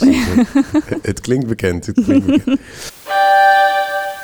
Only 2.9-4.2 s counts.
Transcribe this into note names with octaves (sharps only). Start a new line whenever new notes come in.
D5 G5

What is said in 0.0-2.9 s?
Dus, het klinkt bekend. Het klinkt bekend.